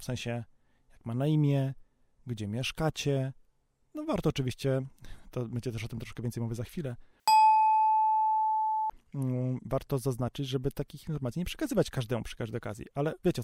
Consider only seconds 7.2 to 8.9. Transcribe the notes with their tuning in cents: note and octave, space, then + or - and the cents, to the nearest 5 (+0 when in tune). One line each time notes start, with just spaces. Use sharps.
A5 -20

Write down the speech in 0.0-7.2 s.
W sensie, jak ma na imię, gdzie mieszkacie. No warto oczywiście, to będzie też o tym troszkę więcej mówię za chwilę,